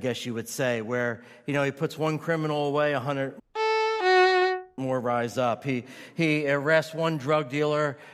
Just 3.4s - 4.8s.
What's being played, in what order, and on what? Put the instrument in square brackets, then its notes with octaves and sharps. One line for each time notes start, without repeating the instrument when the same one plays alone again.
[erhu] A4
F#4